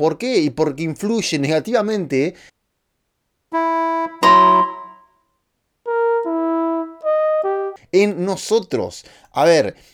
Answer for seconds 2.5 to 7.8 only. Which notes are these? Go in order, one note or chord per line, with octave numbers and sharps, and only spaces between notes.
E4
F#3 E4 A#5 C6
A#4
E4
D#5
G4